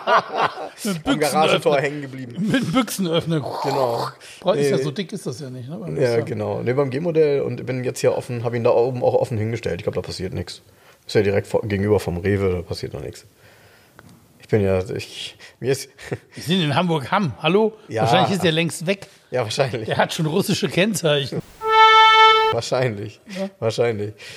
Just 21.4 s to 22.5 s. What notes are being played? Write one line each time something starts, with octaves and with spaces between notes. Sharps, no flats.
A4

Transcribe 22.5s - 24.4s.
Wahrscheinlich, ja. wahrscheinlich.